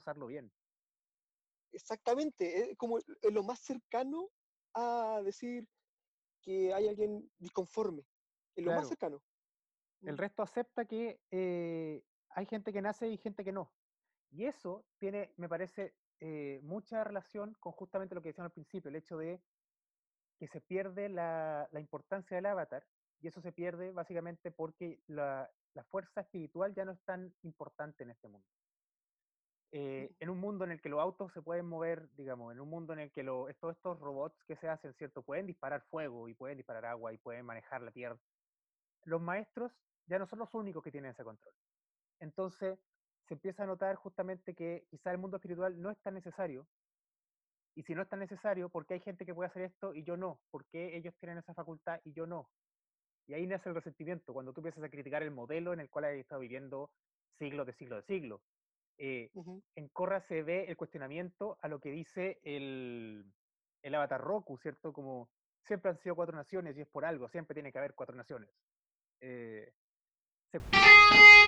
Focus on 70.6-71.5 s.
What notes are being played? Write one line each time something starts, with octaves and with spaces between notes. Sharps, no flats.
G4
G#4
G#4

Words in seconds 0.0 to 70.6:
usarlo bien. Exactamente, es como es lo más cercano a decir que hay alguien disconforme. Es lo más cercano. El Mm. resto acepta que eh, hay gente que nace y gente que no. Y eso tiene, me parece, eh, mucha relación con justamente lo que decíamos al principio, el hecho de que se pierde la, la importancia del avatar, y eso se pierde básicamente porque la, la fuerza espiritual ya no es tan importante en este mundo. Eh, en un mundo en el que los autos se pueden mover, digamos, en un mundo en el que lo- todos estos robots que se hacen, ¿cierto? Pueden disparar fuego y pueden disparar agua y pueden manejar la tierra. Los maestros ya no son los únicos que tienen ese control. Entonces, se empieza a notar justamente que quizá el mundo espiritual no es tan necesario. Y si no es tan necesario, ¿por qué hay gente que puede hacer esto y yo no? ¿Por qué ellos tienen esa facultad y yo no? Y ahí nace el resentimiento, cuando tú empiezas a criticar el modelo en el cual has estado viviendo siglos de siglos de siglos. Eh, en Korra se ve el cuestionamiento a lo que dice el, el avatar Roku, ¿cierto? Como siempre han sido cuatro naciones y es por algo, siempre tiene que haber cuatro naciones. Eh, se